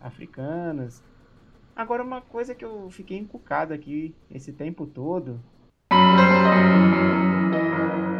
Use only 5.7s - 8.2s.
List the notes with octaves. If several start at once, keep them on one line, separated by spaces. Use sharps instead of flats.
F#2 B5
G3
C5
F#2
D#5
F#2
E3
F#2
F#2
E3
E3 D#5
F#1
F#1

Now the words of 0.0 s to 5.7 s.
africanas. Agora, uma coisa que eu fiquei encucado aqui esse tempo todo,